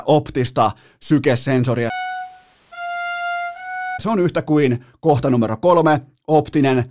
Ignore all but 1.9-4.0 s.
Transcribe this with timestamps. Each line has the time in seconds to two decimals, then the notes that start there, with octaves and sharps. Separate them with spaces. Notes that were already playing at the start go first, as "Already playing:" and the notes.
Already playing: F#5
2.74 F5
3.56 F#5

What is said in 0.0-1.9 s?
optista sykesensoria.